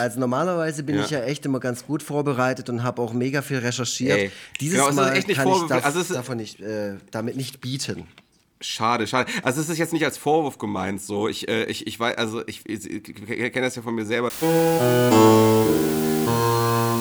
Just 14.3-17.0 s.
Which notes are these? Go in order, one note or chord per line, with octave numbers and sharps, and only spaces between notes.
E3
B2
A2
D#2
A#2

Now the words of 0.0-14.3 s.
Also normalerweise bin Ja. ich ja echt immer ganz gut vorbereitet und habe auch mega viel recherchiert. Ey, Dieses genau, ist Mal kann ich darf, also ist- davon nicht, äh, damit nicht bieten. Schade, schade. Also es ist jetzt nicht als Vorwurf gemeint so. Ich, äh, ich, ich weiß, also ich, ich, ich kenne das ja von mir selber,